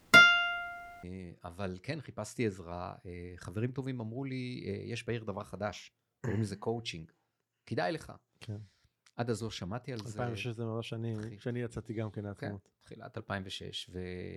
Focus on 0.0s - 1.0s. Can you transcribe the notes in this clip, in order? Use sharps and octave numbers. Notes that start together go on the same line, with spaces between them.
F5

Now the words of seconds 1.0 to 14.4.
אבל כן, חיפשתי עזרה. חברים טובים אמרו לי, יש בעיר דבר חדש, קוראים לזה קואוצ'ינג. כדאי לך. כן. עד אז לא שמעתי על 2006 זה. 2006 זה ממש שנים, כשאני יצאתי גם כן לעצמאות. כן, תחילת 2006,